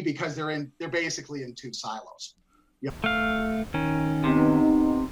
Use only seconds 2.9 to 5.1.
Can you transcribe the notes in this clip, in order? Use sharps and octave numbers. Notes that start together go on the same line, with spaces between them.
A3 F5
D#3 C#4
C3 B3 D#4